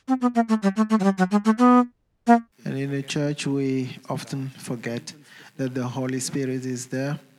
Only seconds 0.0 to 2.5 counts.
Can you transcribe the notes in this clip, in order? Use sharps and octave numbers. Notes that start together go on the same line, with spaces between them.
C4
B3
A#3
A3
G3
A3
A3
F#3
G3
F#3
G#3
A3
B3
A#3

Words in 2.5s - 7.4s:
Und And in the church, we often forget that the Holy Spirit is there.